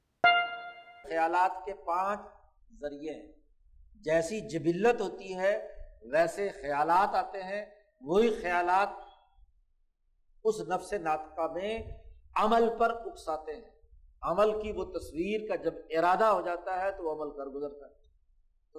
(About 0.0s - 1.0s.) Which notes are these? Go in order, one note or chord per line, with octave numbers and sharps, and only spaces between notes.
F5